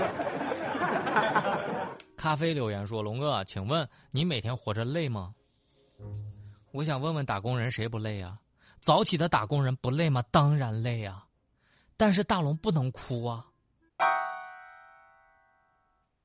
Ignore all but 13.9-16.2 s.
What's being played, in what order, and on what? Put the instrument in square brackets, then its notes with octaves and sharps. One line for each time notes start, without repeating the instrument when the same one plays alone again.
[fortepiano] E5 F#5 G5 A#5 C#6 D#6